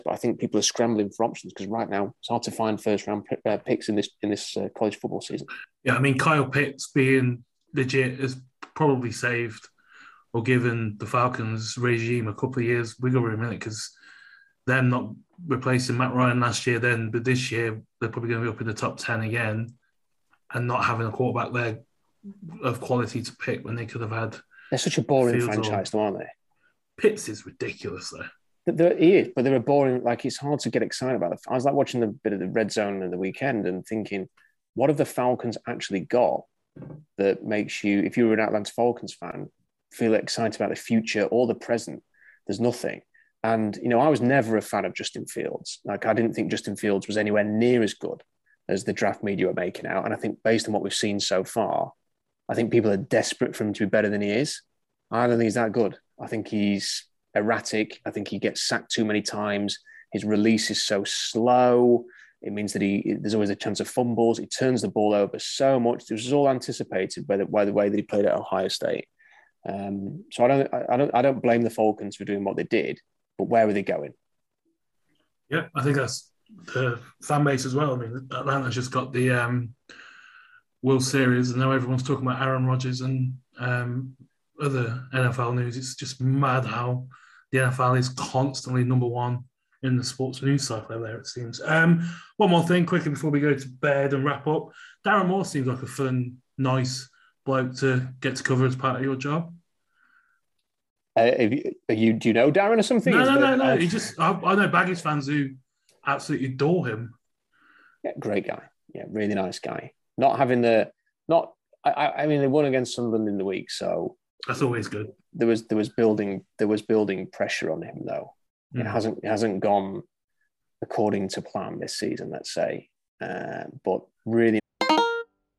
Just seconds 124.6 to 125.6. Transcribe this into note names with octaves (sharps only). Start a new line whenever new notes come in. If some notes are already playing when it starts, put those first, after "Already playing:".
C5
D#4
A#4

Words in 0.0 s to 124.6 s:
But I think people are scrambling for options because right now it's hard to find first round uh, picks in this in this uh, college football season. Yeah, I mean Kyle Pitts being legit is probably saved or given the Falcons regime a couple of years wiggle room in it because them not replacing Matt Ryan last year, then but this year they're probably going to be up in the top ten again, and not having a quarterback there of quality to pick when they could have had. They're such a boring franchise, though, aren't they? Pitts is ridiculous, though. But they're, he is, but they're a boring. Like it's hard to get excited about. It. I was like watching the bit of the red zone in the weekend and thinking, what have the Falcons actually got that makes you, if you were an Atlanta Falcons fan, feel excited about the future or the present? There's nothing. And, you know, I was never a fan of Justin Fields. Like, I didn't think Justin Fields was anywhere near as good as the draft media were making out. And I think based on what we've seen so far, I think people are desperate for him to be better than he is. I don't think he's that good. I think he's erratic. I think he gets sacked too many times. His release is so slow. It means that he there's always a chance of fumbles. He turns the ball over so much. This was all anticipated by the, by the way that he played at Ohio State. Um, so I don't I don't I don't blame the Falcons for doing what they did but where are they going? Yeah, I think that's the fan base as well. I mean, Atlanta's just got the um, World Series, and now everyone's talking about Aaron Rodgers and um, other NFL news. It's just mad how the NFL is constantly number one in the sports news cycle there, it seems. Um, one more thing quickly before we go to bed and wrap up. Darren Moore seems like a fun, nice bloke to get to cover as part of your job. Uh, you, you, do you know Darren or something? No, no, no, no. He just I, I know Baggies fans who absolutely adore him. Yeah, great guy. Yeah, really nice guy. Not having the not. I, I mean, they won against Sunderland in the week, so that's always good. There was there was building there was building pressure on him though. Mm. It hasn't it hasn't gone according to plan this season, let's say. Uh, but really